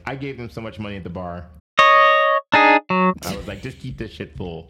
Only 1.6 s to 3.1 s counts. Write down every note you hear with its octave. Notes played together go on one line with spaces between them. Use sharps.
C#5 D#5
D4 D#4 G#4
F#3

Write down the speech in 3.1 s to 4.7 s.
I was like, just keep this shit full.